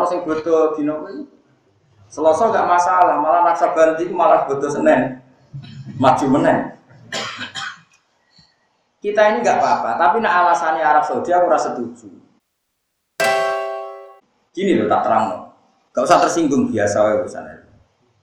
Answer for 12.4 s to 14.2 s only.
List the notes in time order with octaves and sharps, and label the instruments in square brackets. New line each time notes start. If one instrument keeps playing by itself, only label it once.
[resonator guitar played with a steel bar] G4 C5 E5 [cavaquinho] C#5 G5